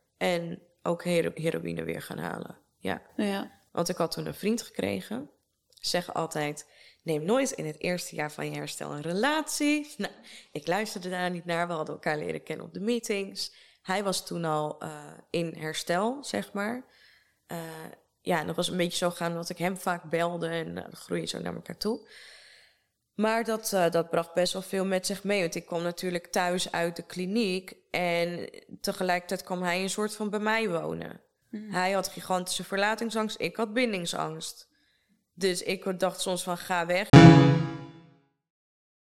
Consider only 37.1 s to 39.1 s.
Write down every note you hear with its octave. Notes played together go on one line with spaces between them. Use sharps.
C#3 E3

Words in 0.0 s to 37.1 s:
En ook hero heroïne weer gaan halen. Ja. ja. Want ik had toen een vriend gekregen. Zeg altijd, neem nooit in het eerste jaar van je herstel een relatie. Nou, ik luisterde daar niet naar. We hadden elkaar leren kennen op de meetings. Hij was toen al uh, in herstel, zeg maar. Uh, ja, en dat was een beetje zo gaan dat ik hem vaak belde en uh, dan groei je zo naar elkaar toe. Maar dat, uh, dat bracht best wel veel met zich mee. Want ik kwam natuurlijk thuis uit de kliniek. En tegelijkertijd kwam hij een soort van bij mij wonen. Hmm. Hij had gigantische verlatingsangst. Ik had bindingsangst. Dus ik dacht soms van ga weg.